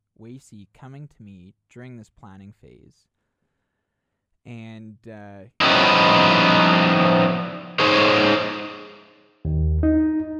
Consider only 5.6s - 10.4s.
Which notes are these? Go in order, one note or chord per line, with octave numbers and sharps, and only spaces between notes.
F3 G3 B3 C#4 D#4 E4
D#4 G#4 C5 C#5
D#2
D#4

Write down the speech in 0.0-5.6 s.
Wacy coming to me during this planning phase, and uh,